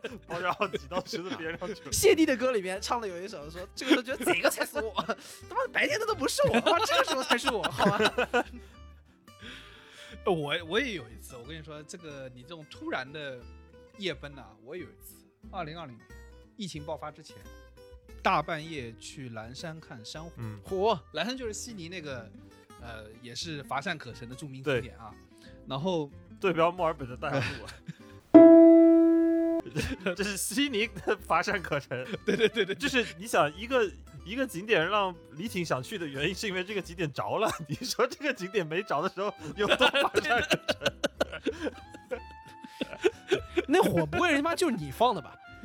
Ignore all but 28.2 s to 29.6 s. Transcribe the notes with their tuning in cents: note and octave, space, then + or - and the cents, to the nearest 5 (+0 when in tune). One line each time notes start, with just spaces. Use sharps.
E4 +5